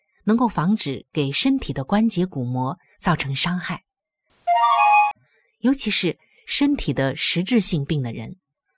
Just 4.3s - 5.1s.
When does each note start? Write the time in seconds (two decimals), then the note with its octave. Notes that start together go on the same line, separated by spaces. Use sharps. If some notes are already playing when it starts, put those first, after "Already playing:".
4.47 F5
4.55 A#5
4.62 D6
4.70 C#6
4.77 G#5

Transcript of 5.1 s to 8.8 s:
尤其是身体的实质性病的人，